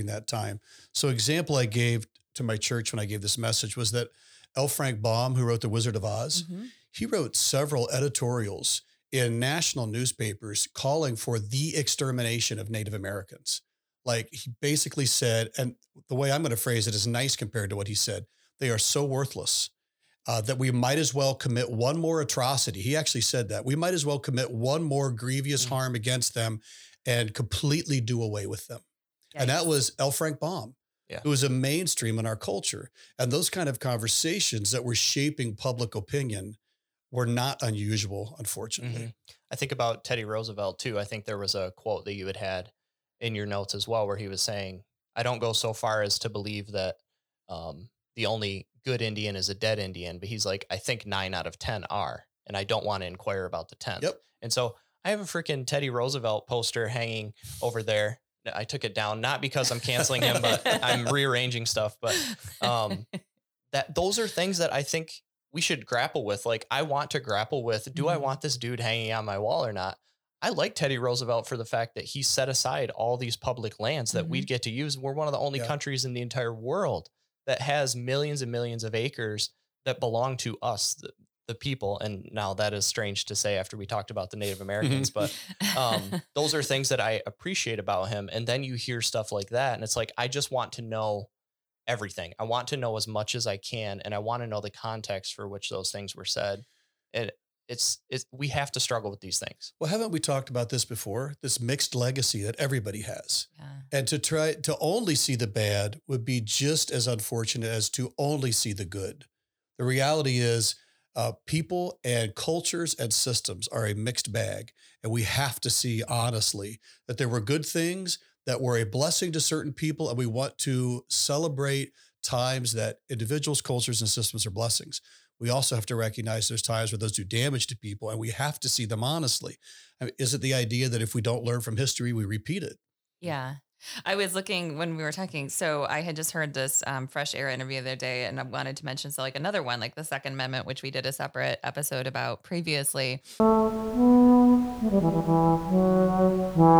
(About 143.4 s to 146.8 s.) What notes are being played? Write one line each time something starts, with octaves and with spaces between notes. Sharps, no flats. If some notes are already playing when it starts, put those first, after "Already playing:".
Already playing: A3
B3
A3
G3
E3
E3
E3
F#3
E3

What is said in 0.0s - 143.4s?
that time. So example I gave to my church when I gave this message was that L. Frank Baum, who wrote The Wizard of Oz, mm-hmm. he wrote several editorials in national newspapers calling for the extermination of Native Americans. Like he basically said, and the way I'm going to phrase it is nice compared to what he said. They are so worthless uh, that we might as well commit one more atrocity. He actually said that we might as well commit one more grievous mm-hmm. harm against them and completely do away with them. And that was L. Frank Baum, yeah. who was a mainstream in our culture. And those kind of conversations that were shaping public opinion were not unusual, unfortunately. Mm-hmm. I think about Teddy Roosevelt too. I think there was a quote that you had had in your notes as well, where he was saying, "I don't go so far as to believe that um, the only good Indian is a dead Indian, but he's like, I think nine out of 10 are, and I don't want to inquire about the 10th. Yep. And so I have a freaking Teddy Roosevelt poster hanging over there. I took it down, not because I'm canceling him, but I'm rearranging stuff. But um, that those are things that I think we should grapple with. Like, I want to grapple with do mm-hmm. I want this dude hanging on my wall or not? I like Teddy Roosevelt for the fact that he set aside all these public lands that mm-hmm. we'd get to use. We're one of the only yeah. countries in the entire world that has millions and millions of acres that belong to us, the, the people. And now that is strange to say after we talked about the Native Americans, but um, those are things that I appreciate about him. And then you hear stuff like that, and it's like, I just want to know everything. I want to know as much as I can, and I want to know the context for which those things were said. And it's, it's we have to struggle with these things. Well, haven't we talked about this before? This mixed legacy that everybody has. Yeah. And to try to only see the bad would be just as unfortunate as to only see the good. The reality is uh, people and cultures and systems are a mixed bag. And we have to see honestly that there were good things that were a blessing to certain people. And we want to celebrate times that individuals, cultures, and systems are blessings we also have to recognize there's times where those do damage to people and we have to see them honestly. I mean, is it the idea that if we don't learn from history, we repeat it? Yeah. I was looking when we were talking. So I had just heard this um, fresh air interview the other day, and I wanted to mention so like another one, like the Second Amendment, which we did a separate episode about previously.